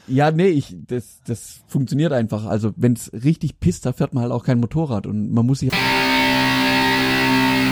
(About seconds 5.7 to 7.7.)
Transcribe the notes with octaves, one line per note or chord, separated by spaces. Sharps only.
C3 G3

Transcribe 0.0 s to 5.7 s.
Ja, nee, ich, das, das funktioniert einfach. Also wenn's richtig pisst, da fährt man halt auch kein Motorrad und man muss sich